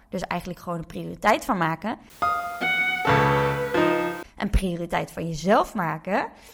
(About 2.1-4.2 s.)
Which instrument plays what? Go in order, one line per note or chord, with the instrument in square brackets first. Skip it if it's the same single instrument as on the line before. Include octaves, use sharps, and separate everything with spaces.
[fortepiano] F5 D#6
[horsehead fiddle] F#5
[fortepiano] C#2 C#3 A4 [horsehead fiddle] B4
[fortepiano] F3 D#4